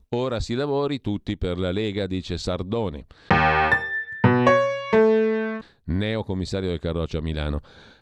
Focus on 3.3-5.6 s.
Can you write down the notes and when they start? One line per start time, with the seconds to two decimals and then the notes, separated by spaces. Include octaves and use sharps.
3.31 D#2
3.72 A6
4.24 B2
4.47 C#5
4.93 A3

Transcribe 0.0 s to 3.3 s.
Ora si lavori tutti per la Lega, dice Sardone,